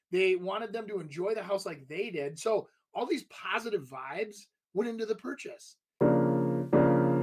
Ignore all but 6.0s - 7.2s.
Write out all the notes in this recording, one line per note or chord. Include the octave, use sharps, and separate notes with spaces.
C#3 F3 A#3 D4
C#3 F3 A#3 D4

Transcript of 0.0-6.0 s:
They wanted them to enjoy the house like they did. So all these positive vibes went into the purchase.